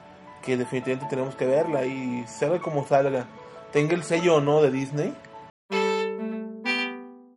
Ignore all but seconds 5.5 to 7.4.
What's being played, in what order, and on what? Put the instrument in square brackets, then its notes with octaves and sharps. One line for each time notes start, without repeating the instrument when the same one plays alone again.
[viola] G3 [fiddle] A4
[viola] A3
[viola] B3 [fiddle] G4